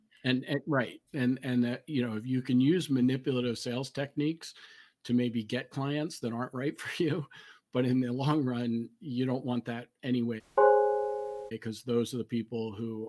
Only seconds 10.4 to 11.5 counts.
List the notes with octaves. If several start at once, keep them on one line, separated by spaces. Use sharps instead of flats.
G#4 C5 C#5 G#5 C6 F#6